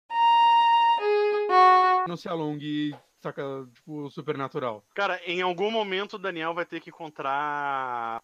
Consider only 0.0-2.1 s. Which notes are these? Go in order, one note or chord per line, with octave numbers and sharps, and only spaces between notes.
A#5
G#4
F#4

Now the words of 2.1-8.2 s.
não se alongue, saca, tipo, supernatural. Cara, em algum momento o Daniel vai ter que encontrar